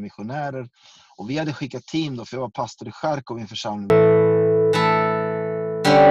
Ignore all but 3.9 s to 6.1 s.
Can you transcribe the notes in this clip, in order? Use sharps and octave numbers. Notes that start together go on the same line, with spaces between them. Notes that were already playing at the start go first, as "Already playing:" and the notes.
Already playing: A2 E3 A3 E4
E3 A3 E4 A4
D3 G3 C#4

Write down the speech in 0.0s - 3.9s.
missionärer. Och vi hade skickat team då, för jag var pastor i Charkov i en församling